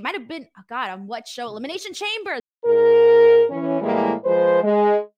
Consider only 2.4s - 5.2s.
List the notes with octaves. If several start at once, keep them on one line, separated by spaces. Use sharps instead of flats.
G#2 A#4
E3 C#4
A2 E3 G3 G#3 A#3
F3 G#3 B4 C5
G#3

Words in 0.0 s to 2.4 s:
It might have been, oh God, on what show? Elimination Chamber.